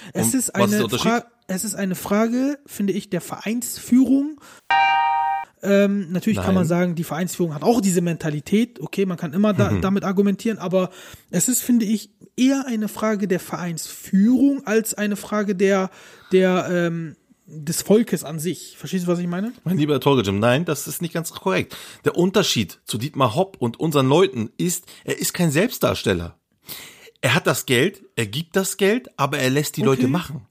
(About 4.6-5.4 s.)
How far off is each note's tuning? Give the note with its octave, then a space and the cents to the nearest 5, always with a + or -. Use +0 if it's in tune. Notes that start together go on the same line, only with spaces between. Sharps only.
G5 +5 A#5 +0 D#6 -15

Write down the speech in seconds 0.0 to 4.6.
Es Und ist ist der eine? Frage, es ist eine Frage, finde ich, der Vereinsführung.